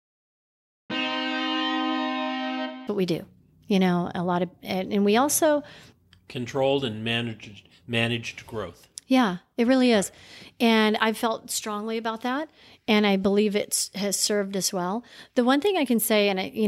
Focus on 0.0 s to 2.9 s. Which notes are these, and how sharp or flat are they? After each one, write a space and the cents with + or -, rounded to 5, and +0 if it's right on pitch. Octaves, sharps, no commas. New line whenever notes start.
C4 -20 D#4 +5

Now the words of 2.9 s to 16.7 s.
what we do. You know, a lot of, and, and we also, Controlled and managed managed growth. yeah, it really is. And I felt strongly about that. And I believe it has served us well. The one thing I can say, and I, you